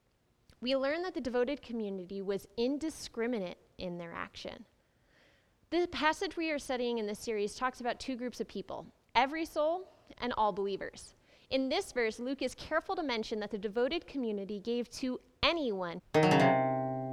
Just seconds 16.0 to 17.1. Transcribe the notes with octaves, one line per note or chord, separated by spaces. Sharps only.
D#3
F#3
C#3
C3